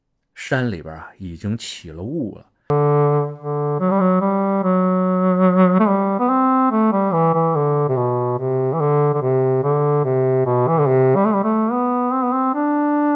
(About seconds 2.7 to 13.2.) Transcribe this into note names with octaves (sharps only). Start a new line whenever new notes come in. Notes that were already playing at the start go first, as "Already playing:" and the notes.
Already playing: D3
D3
F#3
G3
F#3
G3
F#3
A3
G3
B3
C4
A3
G3
E3
E3
D3
C3
B2
C3
E3
D3
D3
C3
D3
C3
B2
E3
D3
C3
G3
A3
G3
A3
B3
C4
B3
C4
D4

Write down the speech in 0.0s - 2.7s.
山里边啊已经起了雾了。